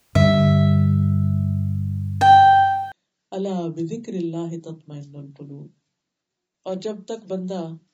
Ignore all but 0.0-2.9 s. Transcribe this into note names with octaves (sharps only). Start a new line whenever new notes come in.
G2 D3 E5
G5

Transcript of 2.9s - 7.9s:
اللہ بکر اللہ تطمئن القلوب اور جب تک بندہ